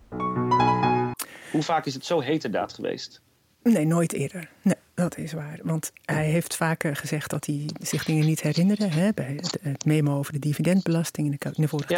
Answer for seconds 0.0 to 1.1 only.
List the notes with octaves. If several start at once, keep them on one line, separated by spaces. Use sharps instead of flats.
B1
C#6
B2
B5
B1 G#5
B5
B2 G#5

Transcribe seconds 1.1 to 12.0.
Hoe vaak is het zo heterdaad geweest? Nee, nooit eerder. Nee, dat is waar. Want hij heeft vaker gezegd dat hij zich dingen niet herinnerde. Hè, bij het, het memo over de dividendbelasting in de, in de vorige ja.